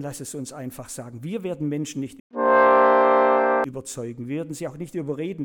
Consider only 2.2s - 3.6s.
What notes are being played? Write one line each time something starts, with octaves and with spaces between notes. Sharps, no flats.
A#3 D4 G4 C5 E5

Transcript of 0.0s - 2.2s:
lass es uns einfach sagen. Wir werden Menschen nicht